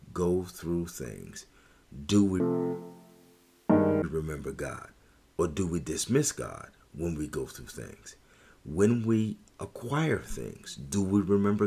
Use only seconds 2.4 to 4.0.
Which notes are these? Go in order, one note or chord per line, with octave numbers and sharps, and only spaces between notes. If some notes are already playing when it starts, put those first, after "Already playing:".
Already playing: C3 F3 A3
G2 D#3 G#3